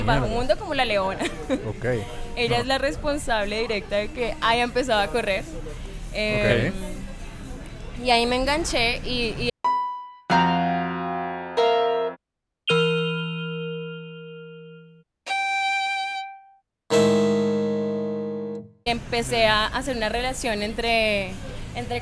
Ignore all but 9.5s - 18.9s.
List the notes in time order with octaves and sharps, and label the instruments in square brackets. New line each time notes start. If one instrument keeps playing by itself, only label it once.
[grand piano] B5
[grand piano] F2 A#5 [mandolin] F#4 F5 G5
[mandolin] A#4 E5 F5
[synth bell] E3 A#4 F6 D#7 F7 G7
[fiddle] G5
[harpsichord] A2 D#3 G#3 E5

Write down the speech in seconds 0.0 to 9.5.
el bajo mundo como la Leona. Ok. Ella No. es la responsable directa de que haya empezado a correr. Eh, Y ahí me enganché y, y